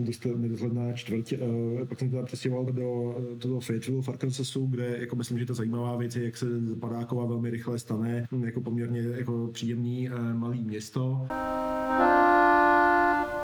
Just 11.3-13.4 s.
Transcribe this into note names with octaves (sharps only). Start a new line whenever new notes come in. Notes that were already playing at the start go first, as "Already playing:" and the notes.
Already playing: C4 D#4
D#4
D4 F4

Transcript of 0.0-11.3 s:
dost nedozhledná čtvrť, uh, pak jsem teda přestěhoval do, do, do Fayetteville v Arkansasu, kde jako myslím, že ta zajímavá věc je, jak se Padáková velmi rychle stane jako poměrně jako příjemný uh, malý město.